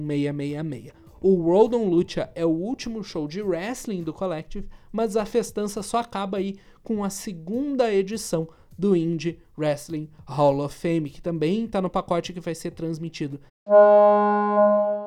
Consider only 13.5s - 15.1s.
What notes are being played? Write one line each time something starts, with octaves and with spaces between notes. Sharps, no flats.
G#3